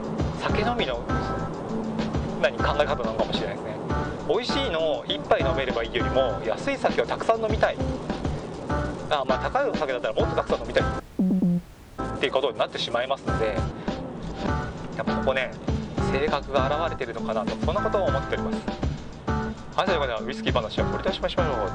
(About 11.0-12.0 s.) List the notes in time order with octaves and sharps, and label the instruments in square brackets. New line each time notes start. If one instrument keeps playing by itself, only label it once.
[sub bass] F#3
F#3
F3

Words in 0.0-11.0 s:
酒飲みの何考え方なのかもしれないですね。美味しいのを1杯飲めればいいよりも安い酒をたくさん飲みたい。あまあ高いお酒だったらもっとたくさん飲みたい